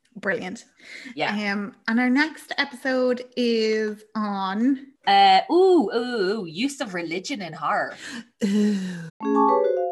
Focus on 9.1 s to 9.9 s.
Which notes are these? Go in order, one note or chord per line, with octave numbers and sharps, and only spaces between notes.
A3 C#4 G#4
G#5 A5 C#6 D6
G4 G#4 B4 C#5
F#4 C5
F5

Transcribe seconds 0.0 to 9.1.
Brilliant. yeah. Um, and our next episode is on Uh, ooh, ooh, ooh, use of religion in horror. Ooh,